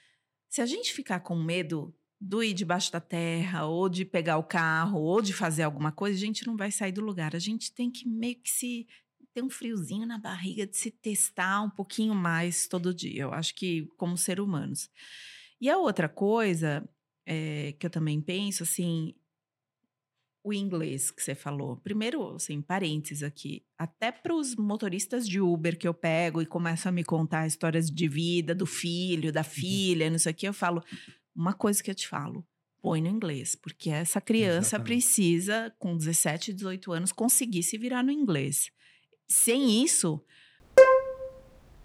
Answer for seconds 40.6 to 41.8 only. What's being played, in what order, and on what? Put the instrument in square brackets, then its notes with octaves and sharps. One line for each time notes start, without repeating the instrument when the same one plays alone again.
[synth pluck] C5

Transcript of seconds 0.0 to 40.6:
Se a gente ficar com medo do ir debaixo da terra, ou de pegar o carro, ou de fazer alguma coisa, a gente não vai sair do lugar. A gente tem que meio que se ter um friozinho na barriga de se testar um pouquinho mais todo dia. Eu acho que como ser humanos. E a outra coisa é, que eu também penso, assim, o inglês que você falou. Primeiro, assim, parênteses aqui. Até para os motoristas de Uber que eu pego e começam a me contar histórias de vida do filho, da filha, não sei o que, eu falo, uma coisa que eu te falo, põe no inglês, porque essa criança Exatamente. precisa, com 17, 18 anos, conseguir se virar no inglês. Sem isso,